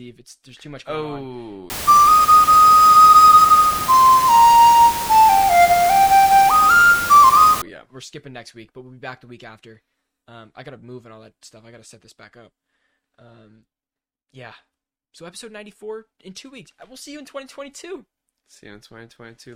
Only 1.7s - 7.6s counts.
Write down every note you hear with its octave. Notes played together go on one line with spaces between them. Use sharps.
D6
D#6
D#6
D#6
D#6
C6
A#5
A5
G5
F5
F5
G5
G5
G5
D#6
F6
D6
C6
D6
D#6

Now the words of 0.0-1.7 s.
Eve. It's there's too much going on. Oh